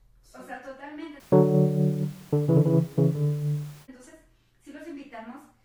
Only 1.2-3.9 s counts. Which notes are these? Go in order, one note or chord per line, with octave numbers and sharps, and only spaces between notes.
D3 F#3
D3
C#3 E3
D3
C#3 E3
C#3 E3
D3